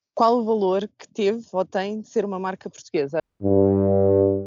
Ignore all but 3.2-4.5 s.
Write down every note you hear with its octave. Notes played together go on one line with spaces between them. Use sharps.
G2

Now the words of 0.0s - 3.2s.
Qual o valor que teve ou tem de ser uma marca portuguesa?